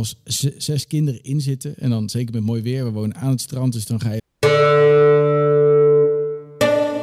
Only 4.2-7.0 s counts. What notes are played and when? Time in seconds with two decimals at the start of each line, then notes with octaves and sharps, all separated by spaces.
4.43 D3
6.61 D4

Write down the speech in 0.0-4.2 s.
z- zes kinderen in zitten. En dan zeker met mooi weer, we wonen aan het strand, dus dan ga je